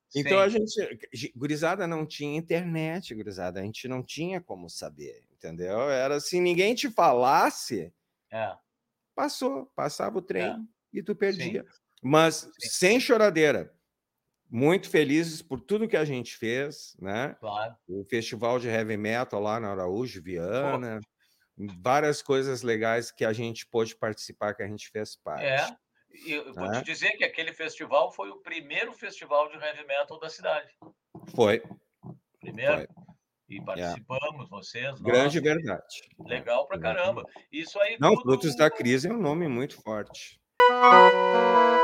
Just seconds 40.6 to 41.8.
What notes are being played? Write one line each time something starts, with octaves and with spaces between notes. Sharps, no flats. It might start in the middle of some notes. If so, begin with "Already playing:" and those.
Already playing: B4 B5
B3
C#6
F#3 B4 B5
F#3
A#3
E4